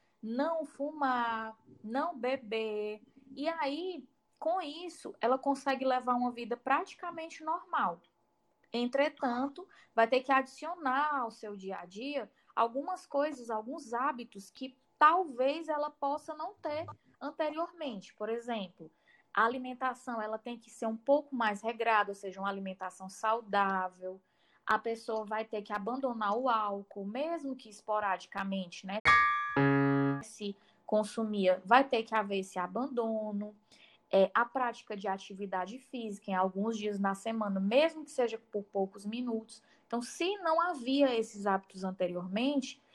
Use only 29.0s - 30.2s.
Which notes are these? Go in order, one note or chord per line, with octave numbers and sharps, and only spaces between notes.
D6 G#6 A#6 C7 C#7
C#3